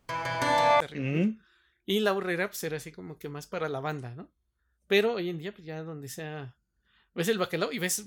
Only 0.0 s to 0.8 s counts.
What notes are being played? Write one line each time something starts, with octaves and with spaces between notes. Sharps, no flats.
E3
E3
D4
A#3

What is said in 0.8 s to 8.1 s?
arriba. Mm, Y la horrera, pues era así como que más para la banda, ¿no? Pero hoy en día, pues ya donde sea, ves el bacalao y ves